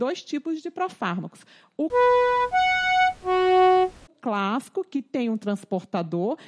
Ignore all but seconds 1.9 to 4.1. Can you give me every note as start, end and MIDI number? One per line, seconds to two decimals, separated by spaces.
1.92 2.44 71
2.54 3.08 78
3.25 3.83 66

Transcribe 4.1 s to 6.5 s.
clássico, que tem um transportador,